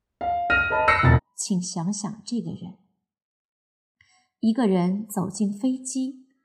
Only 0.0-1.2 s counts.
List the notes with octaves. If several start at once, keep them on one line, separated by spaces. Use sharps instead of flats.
F5
F6 A#6 D#7
B4 D#5 A5 B5
E6 F#6 A#6 C7 C#7
E1 F2 A6